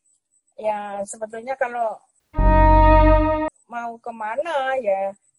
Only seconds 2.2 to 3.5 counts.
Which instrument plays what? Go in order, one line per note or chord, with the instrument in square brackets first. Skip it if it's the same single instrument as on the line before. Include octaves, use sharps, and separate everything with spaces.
[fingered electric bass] F#1 [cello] D#4